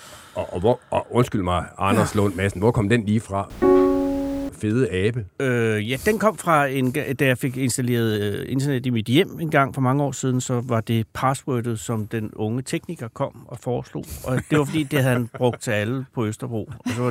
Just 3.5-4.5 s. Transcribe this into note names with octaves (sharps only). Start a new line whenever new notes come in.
C#4 F#4